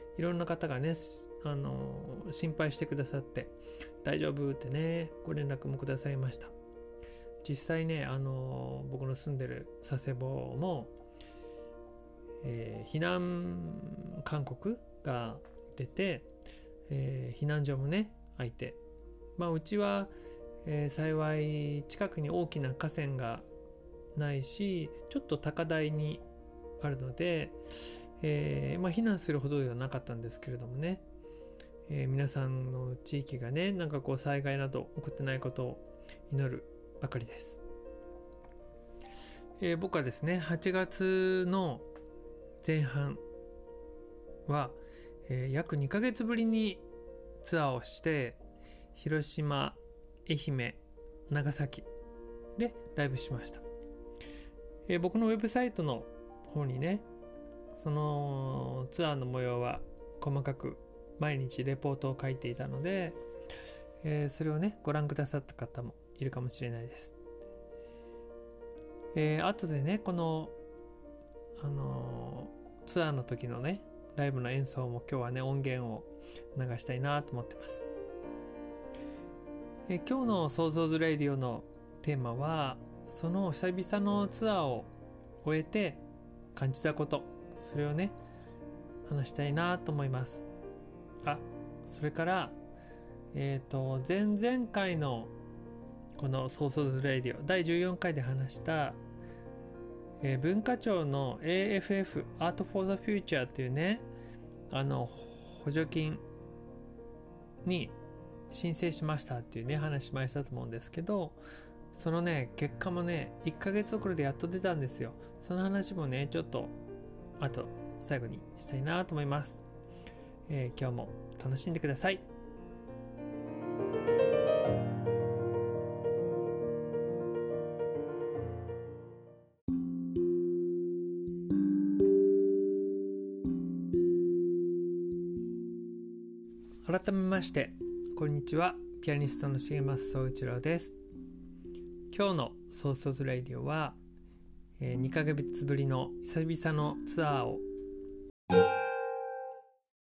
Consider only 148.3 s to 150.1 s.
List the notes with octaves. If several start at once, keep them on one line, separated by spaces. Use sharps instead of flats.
A#4 C5 G5 G#5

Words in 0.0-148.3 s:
いろんな方がねあの心配してくださって大丈夫ってねご連絡もくださいました。実際ねあの僕の住んでる佐世保も、えー避難勧告が出て、えー避難所もね開いてまあうちは、えー幸い近くに大きな河川がないしちょっと高台にあるので、えーまあ、避難するほどではなかったんですけれどもね、えー皆さんの地域がねなんかこう災害など起こってないことを祈るばかりです、えー僕はですね8月の 前半は、えー約2ヶ月ぶりに ツアーをして広島愛媛長崎でライブしました、えー僕のウェブサイトの方にねそのツアーの模様は細かく毎日レポートを書いていたので、えーそれをねご覧くださった方もいるかもしれないです。えー後でねこの、あのーツアーの時のねライブの演奏も今日はね音源を流したいなと思ってます。えー今日の「ソーソーズ・レイディオ」のテーマはその久々のツアーを終えて感じたことそれをね話したいなと思います。あそれからえっと前々回の この「ソーソーズ・レイディオ」第14回で話した、えー文化庁の AFF Art for the Future っていうね あの補助金に申請しましたっていうね話しましたと思うんですけど そのね結果もね1ヶ月遅れでやっと出たんですよ。その話もねちょっとあと最後にしたいなと思います、えー今日も楽しんでください。改めましてこんにちは。ピアニストの重松総一郎です。今日の「ソーストズレイディオは」えー2ヶ月ぶりの久々のツアーを